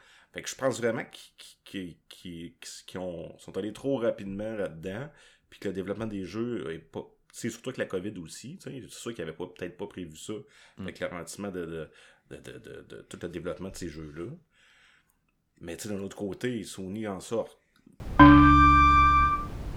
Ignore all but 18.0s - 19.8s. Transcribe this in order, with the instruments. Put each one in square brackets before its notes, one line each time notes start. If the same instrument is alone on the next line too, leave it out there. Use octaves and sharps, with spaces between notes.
[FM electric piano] C#2 G6 [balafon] D4 [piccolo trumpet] D6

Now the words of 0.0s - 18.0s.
Fait que je pense vraiment qu'ils qu'ils- qu'ils ont sont allés trop rapidement là-dedans, puis que le développement des jeux est pas c'est surtout avec la COVID aussi, c'est sûr qu'ils avaient pas peut-être pas prévu ça avec le ralentissement de de, de, de, de, de tout le développement de ces jeux-là. Mais tu sais, d'un autre côté, Sony en sort